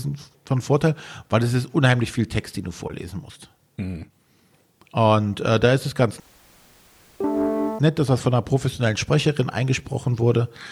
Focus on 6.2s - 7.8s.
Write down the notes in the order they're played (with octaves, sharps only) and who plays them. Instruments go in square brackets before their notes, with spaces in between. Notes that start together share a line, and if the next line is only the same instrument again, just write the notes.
[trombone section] A3 [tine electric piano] D4 G4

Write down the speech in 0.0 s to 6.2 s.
ein, von Vorteil, weil es ist unheimlich viel Text, den du vorlesen musst. Und äh, da ist es ganz